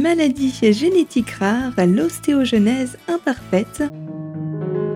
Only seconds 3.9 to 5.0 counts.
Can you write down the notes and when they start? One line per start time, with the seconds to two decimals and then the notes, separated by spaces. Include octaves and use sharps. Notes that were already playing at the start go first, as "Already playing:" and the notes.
Already playing: D#3
4.07 D#3
4.34 D#3
4.53 G#3
4.61 F#3
4.74 G#3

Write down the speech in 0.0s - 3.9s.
maladie génétique rare, l'ostéogenèse imparfaite,